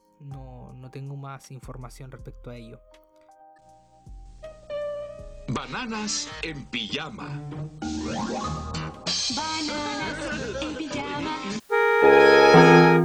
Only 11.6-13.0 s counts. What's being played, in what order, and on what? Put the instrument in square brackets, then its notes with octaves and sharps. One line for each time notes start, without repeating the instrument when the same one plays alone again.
[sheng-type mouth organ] G#4 A#4
[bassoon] C#2 [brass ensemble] A4 D#5 G#5
[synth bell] E3 C4 F4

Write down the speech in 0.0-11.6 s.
No, no tengo más información respecto a ello. Bananas en pijama. Bananas en pijama